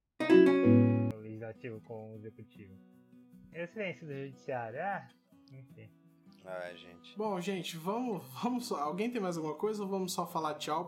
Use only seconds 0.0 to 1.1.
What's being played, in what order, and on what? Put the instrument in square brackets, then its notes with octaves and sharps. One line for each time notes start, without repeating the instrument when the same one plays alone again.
[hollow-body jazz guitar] D#4
[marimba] F#3 C#4 F#4 [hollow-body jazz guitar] E4
[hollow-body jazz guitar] C#4
[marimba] A2 G#3 B3 E4 B4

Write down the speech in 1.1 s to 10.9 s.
O legislativo com o executivo. E o silêncio do judiciário, ah, enfim. Ai, gente. Bom, gente, vamos, vamos só. Alguém tem mais alguma coisa ou vamos só falar tchau?